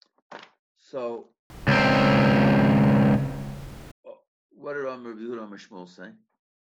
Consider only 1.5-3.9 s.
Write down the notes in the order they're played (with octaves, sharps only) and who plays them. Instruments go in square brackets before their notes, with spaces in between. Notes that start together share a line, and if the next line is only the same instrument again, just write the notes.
[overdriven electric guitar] C#2 C4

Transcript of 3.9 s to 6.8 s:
uh, what did Amar Yehuda Amar Shmuel say?